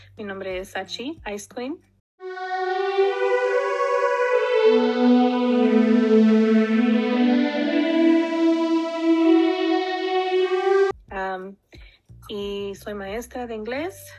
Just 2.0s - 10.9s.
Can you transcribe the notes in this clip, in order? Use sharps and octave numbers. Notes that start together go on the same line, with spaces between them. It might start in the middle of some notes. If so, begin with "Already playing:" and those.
F#4
G4
B4
C#5
B4
A4
B3
A3
A3
B3
D4
E4
F#4
G4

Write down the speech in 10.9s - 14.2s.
Um, y soy maestra de inglés.